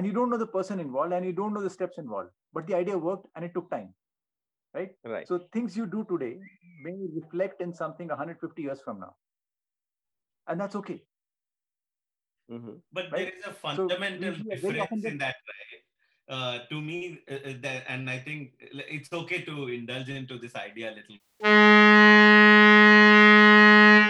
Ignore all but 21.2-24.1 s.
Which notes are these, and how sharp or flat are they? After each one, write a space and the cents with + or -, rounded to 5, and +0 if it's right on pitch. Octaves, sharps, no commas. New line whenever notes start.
G#3 +25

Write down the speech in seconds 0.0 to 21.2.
you don't know the person involved and you don't know the steps involved. But the idea worked and it took time. Right? Right. So things you do today may reflect in something 150 years from now. And that's okay. Mhm. But Right? there is a fundamental we- we are very often difference in that, right? uh, to me, uh, uh, that, and I think it's okay to indulge into this idea a little